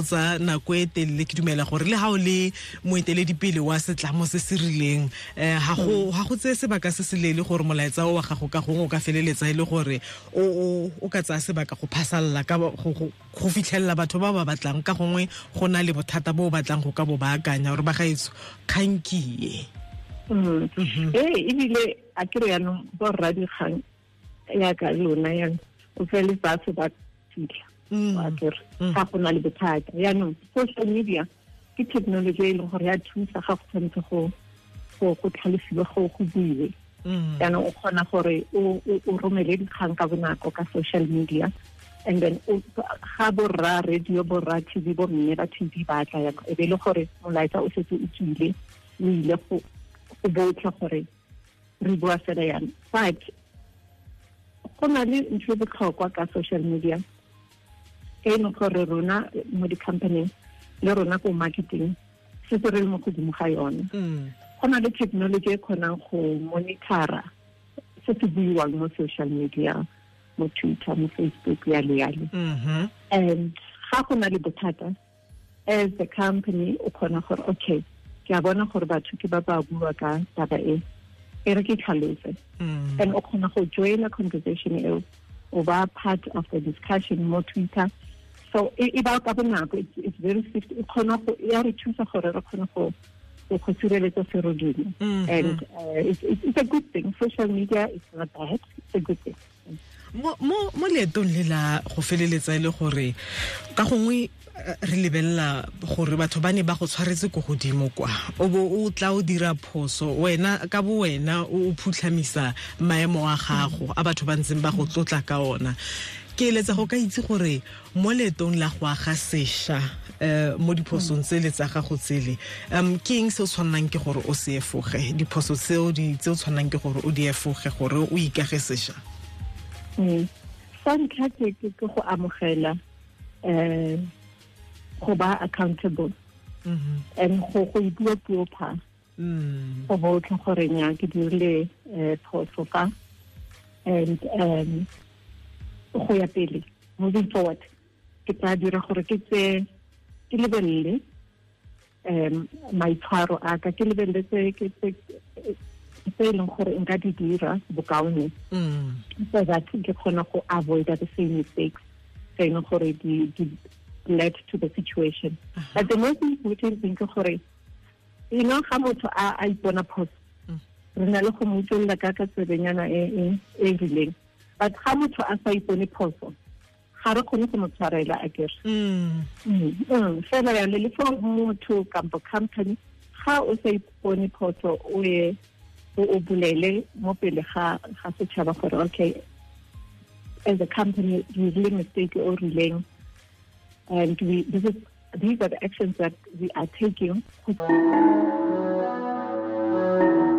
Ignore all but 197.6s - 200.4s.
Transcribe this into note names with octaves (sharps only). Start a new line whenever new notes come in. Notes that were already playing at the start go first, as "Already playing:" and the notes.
Already playing: E3
E4
G#3
D#4
A2
F#3
B3
A2
A2
F#3
E2 E4